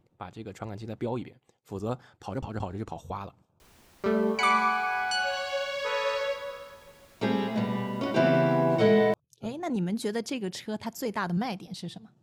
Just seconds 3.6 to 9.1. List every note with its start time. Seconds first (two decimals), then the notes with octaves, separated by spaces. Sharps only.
4.04 G3 A3
4.39 F#5 G#5 B5 D6 C#7
5.11 C#5 F#6
5.84 A4 B4 D#6
7.21 G3 A3 C4 G4 G#4
7.56 B2 G3
8.01 C#4 F4 F#4
8.14 C#3 E3 B3 C4 E4 G4
8.78 G#3 E4 A4 D#5 F#5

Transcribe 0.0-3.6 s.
把这个传感器再标一遍，否则跑着跑着跑着就跑花了。